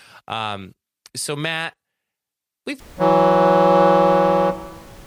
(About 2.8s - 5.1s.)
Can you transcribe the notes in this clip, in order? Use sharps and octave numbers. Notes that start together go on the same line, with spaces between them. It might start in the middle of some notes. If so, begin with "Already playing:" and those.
E3 F#3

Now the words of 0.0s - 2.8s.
Um, so Matt, we've